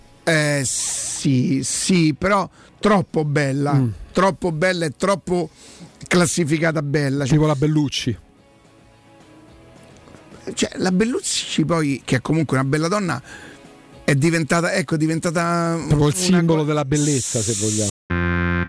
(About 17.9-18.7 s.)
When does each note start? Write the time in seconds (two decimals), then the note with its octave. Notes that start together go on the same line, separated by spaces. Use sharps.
18.10 F2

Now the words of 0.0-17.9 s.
Eh, sì, sì, però troppo bella, Mm. troppo bella e troppo classificata bella. Cioè, Tipo la Bellucci. cioè, la Bellucci poi, che è comunque una bella donna, è diventata, ecco, è diventata Proprio il simbolo co- della bellezza, se vogliamo.